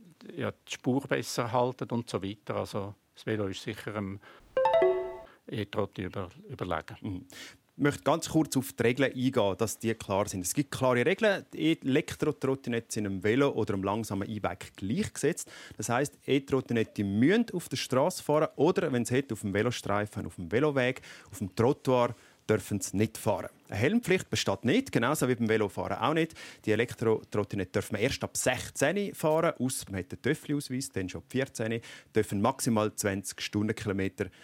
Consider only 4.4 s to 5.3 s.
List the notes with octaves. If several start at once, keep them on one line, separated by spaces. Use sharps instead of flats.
C5
A5
E5
F#4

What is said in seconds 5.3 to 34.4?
E-Trotti über, überlegen. Mhm. Ich möchte ganz kurz auf die Regeln eingehen, dass die klar sind. Es gibt klare Regeln. Die Elektro-Trottinette sind einem Velo oder einem langsamen E-Bike gleichgesetzt. Das heisst, E-Trottinette müssen auf der Straße fahren oder, wenn es auf dem Velostreifen, auf dem Veloweg, auf dem Trottoir dürfen sie nicht fahren. Eine Helmpflicht besteht nicht, genauso wie beim Velofahren auch nicht. Die Elektro-Trottinette dürfen erst ab 16 fahren, aus man hat den Töffli-Ausweis, dann schon ab 14, dürfen maximal 20 Stundenkilometer